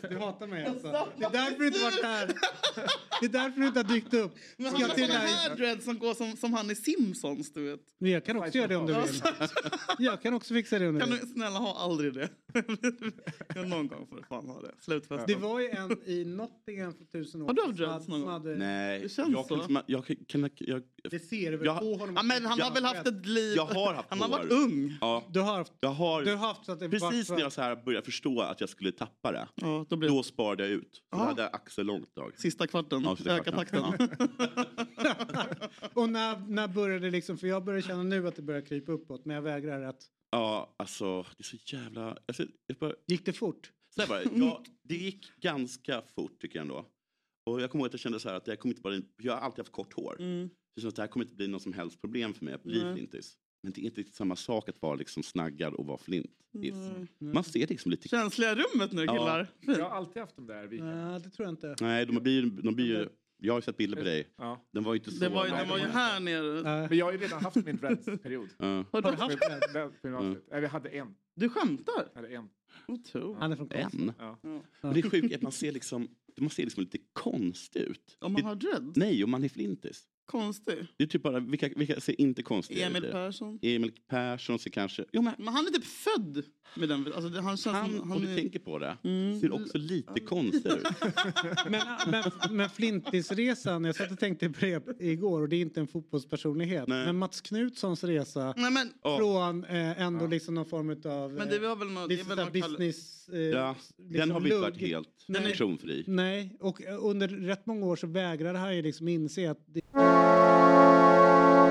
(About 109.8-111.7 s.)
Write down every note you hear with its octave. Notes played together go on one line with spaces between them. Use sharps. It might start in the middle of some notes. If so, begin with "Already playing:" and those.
F3 A3 C#4